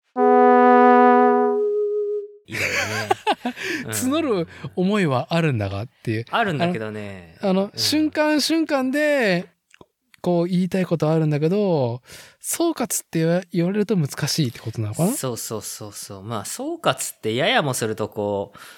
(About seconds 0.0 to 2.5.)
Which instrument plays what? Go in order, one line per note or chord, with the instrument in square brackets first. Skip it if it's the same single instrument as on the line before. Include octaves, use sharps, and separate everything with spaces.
[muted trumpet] B3 [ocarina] G#4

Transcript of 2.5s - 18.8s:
意外にね。うん募る思いはあるんだがっていう。あるんだけどね。あの、うん瞬間瞬間で、こう言いたいことあるんだけど、総括って言わ言われると難しいってことなのかな？そうそうそうそう。まあ、総括ってややもするとこ